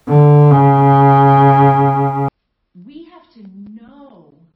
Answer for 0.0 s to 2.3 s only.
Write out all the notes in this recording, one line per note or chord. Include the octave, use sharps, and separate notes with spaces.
D3
C#3